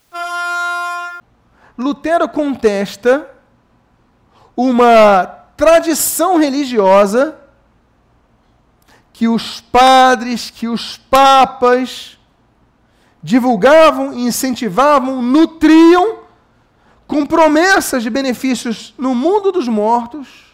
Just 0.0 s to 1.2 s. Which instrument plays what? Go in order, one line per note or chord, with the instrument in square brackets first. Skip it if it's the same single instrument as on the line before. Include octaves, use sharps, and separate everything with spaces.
[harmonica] F4 F6